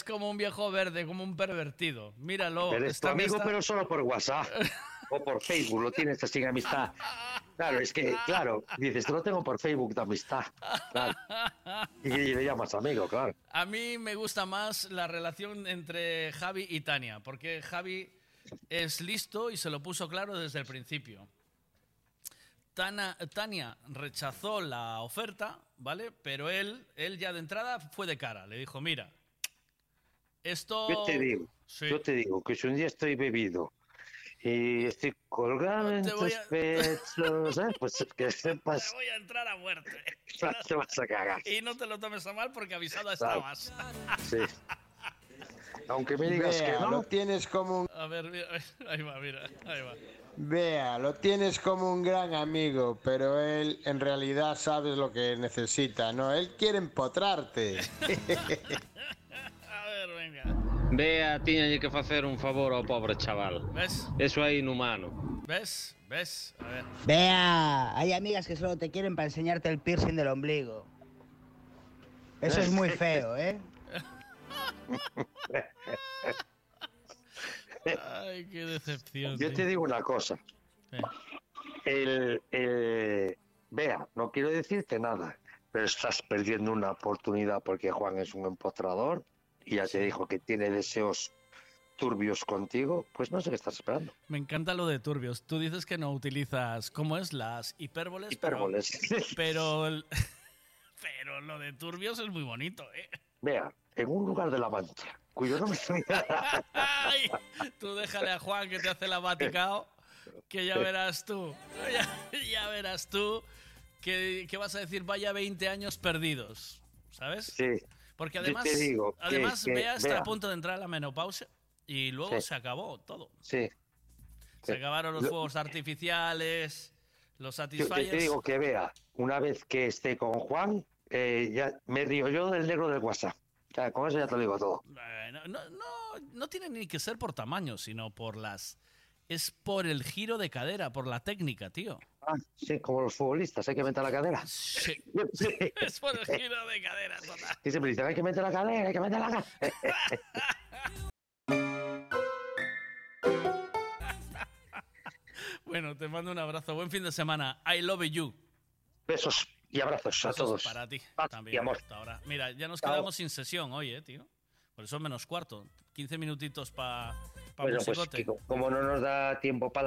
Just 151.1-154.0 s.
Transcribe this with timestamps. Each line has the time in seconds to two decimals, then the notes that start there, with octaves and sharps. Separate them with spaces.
151.48 C#3 G#4 D5 D7
152.11 B4 C5 E6 F#6
152.58 A6 A#6 C7
153.23 E3 C4 G4 B4 F6
153.45 F#4
153.74 A4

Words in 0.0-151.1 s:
como un viejo verde, como un pervertido. Míralo. Eres tu amigo, está- pero solo por WhatsApp o por Facebook, lo tienes así en amistad. Claro, es que, claro, dices, te lo tengo por Facebook de amistad. Claro. Y le llamas amigo, claro. A mí me gusta más la relación entre Javi y Tania, porque Javi es listo y se lo puso claro desde el principio. Tana- Tania rechazó la oferta, ¿vale? Pero él, él ya de entrada fue de cara. Le dijo, mira, esto... Yo te digo, Sí. yo te digo que si un día estoy bebido y estoy colgado en Te voy tus a- pechos, ¿eh? pues que sepas, Te voy a entrar a muerte. te vas a cagar. Y no te lo tomes a mal porque avisado estabas. Sí. Aunque me digas Vea, que no, lo tienes como un... A ver, mira, ahí va, mira, ahí va. Vea, lo tienes como un gran amigo, pero él en realidad sabes lo que necesita, ¿no? Él quiere empotrarte. A ver, venga. Bea tiñalle que facer un favor ao pobre chaval. Ves? Eso é inhumano. ¿Ves? ¿Ves? A ver. Vea, hay amigas que solo te quieren para enseñarte el piercing del ombligo. Eso es muy feo, ¿eh? Ay, qué decepción. yo tío. te digo una cosa. El, el- Vea, no quiero decirte nada, pero estás perdiendo una oportunidad porque Juan es un empotrador y ya te dijo que tiene deseos turbios contigo, pues no sé qué estás esperando. Me encanta lo de turbios. Tú dices que no utilizas, ¿cómo es? Las hipérboles. pero- Hipérboles. Pero, el- pero lo de turbios es muy bonito, ¿eh? Vea, en un lugar de la Mancha, cuyo nombre Ay, tú déjale a Juan que te hace la vaticao, que ya verás tú. Ya, ya verás tú que, que vas a decir, vaya 20 años perdidos, ¿sabes? Sí. Porque además, digo además que- Bea está Bea. a punto de entrar a la menopausia y luego Sí. se acabó todo. Sí. Se acabaron los Lo- fuegos artificiales, los Yo, yo te satisfyers. digo que vea, una vez que esté con Juan, eh, ya me río yo del negro del WhatsApp. Con eso ya te lo digo todo. No, no, no, no tiene ni que ser por tamaño, sino por las... Es por el giro de cadera, por la técnica, tío. Ah, sí, como los futbolistas, hay que meter la cadera. Sí. Sí. Es por el giro de cadera, total. Y siempre dicen, hay que meter la cadera, hay que meter la cadera.